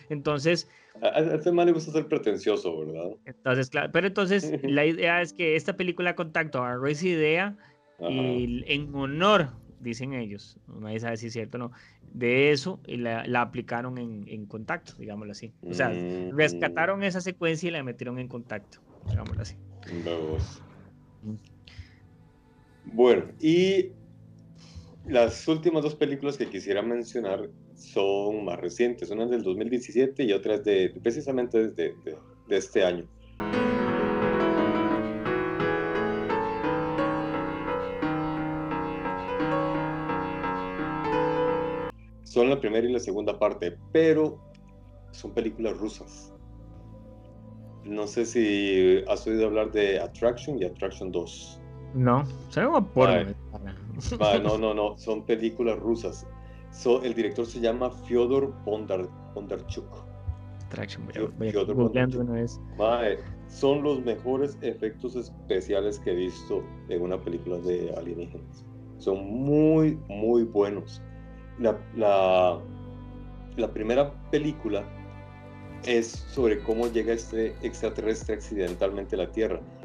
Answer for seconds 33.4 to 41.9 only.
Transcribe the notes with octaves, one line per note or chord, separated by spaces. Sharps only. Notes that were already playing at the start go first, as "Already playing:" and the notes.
Already playing: G#2 E3
A2 B3
F#3
E3
G#3
E3 G#3
F#4
E4
A2 D#4
E4
A2 D#4
E3 F#4
E3 G#4
A2 G#4
F#2 A4
D#3 B4
D#3 C#5
F#2
F#2 B4
D#3
D#3
F#2
F#2
B4
D#3
C#5
D#3
F#2
F#2
D#3
A4
D#3 B4
B4
F#2